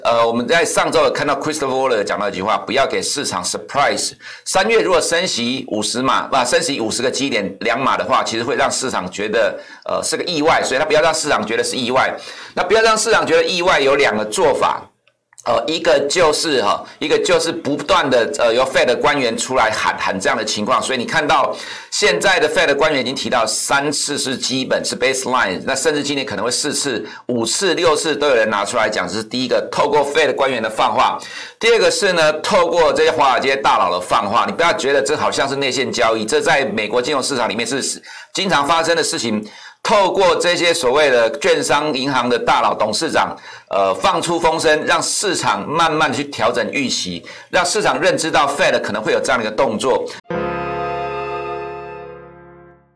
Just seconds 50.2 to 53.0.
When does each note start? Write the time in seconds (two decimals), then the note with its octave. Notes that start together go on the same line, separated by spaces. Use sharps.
50.30 C#2 F3 G#4 B4 F5 A5 D#6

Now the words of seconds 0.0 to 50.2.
呃，我们在上周有看到 Christopher Waller 讲到一句话：不要给市场 surprise。三月如果升息五十码，不，升息五十个基点两码的话，其实会让市场觉得呃是个意外，所以他不要让市场觉得是意外。那不要让市场觉得意外，有两个做法。呃，一个就是哈，一个就是不断的呃由 Fed 官员出来喊喊这样的情况，所以你看到 现在的 Fed 官员已经提到三次是基本是 baseline，那甚至今年可能会四次、五次、六次都有人拿出来讲，这是第一个透过 Fed 官员的放话，第二个是呢透过这些华尔街大佬的放话，你不要觉得这好像是内线交易，这在美国金融市场里面是经常发生的事情。透过这些所谓的券商银行的大佬董事长，呃，放出风声，让市场慢慢去调整预期，让市场认知到 Fed 可能会有这样的一个动作。